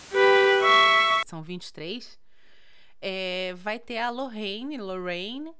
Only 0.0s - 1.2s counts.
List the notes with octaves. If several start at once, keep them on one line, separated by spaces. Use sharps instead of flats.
G4 B4
E5 C#6